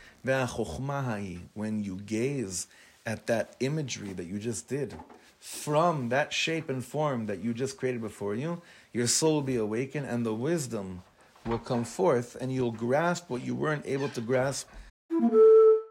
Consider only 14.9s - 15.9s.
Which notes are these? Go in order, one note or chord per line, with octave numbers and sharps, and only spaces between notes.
E4
A#3
A4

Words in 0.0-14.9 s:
והחוכמה ההיא. When you gaze at that imagery that you just did, from that shape and form that you just created before you, your soul will be awakened and the wisdom will come forth and you'll grasp what you weren't able to grasp